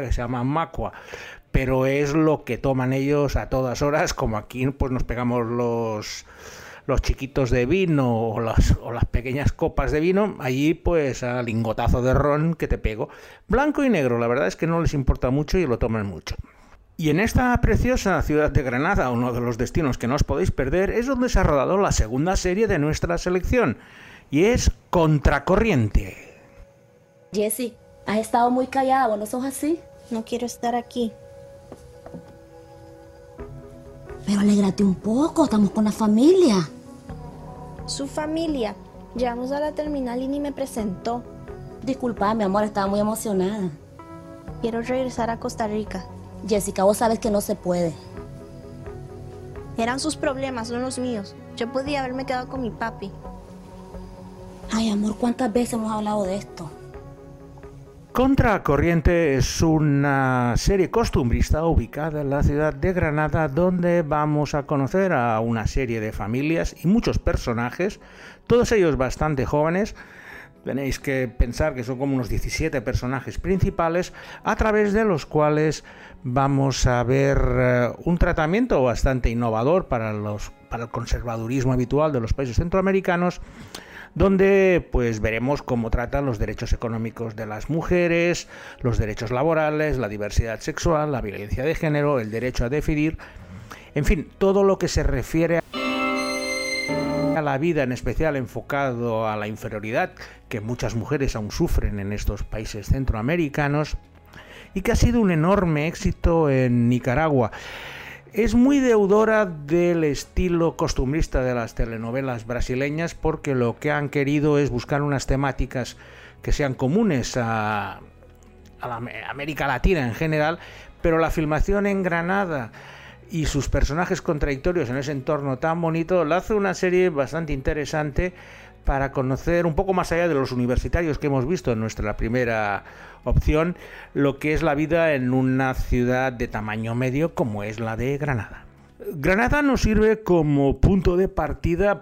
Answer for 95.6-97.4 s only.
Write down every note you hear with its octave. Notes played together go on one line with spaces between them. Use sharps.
C4 D#4 G4 C5 D5 E6
C7
D#2 C#4 G#4 A4 D5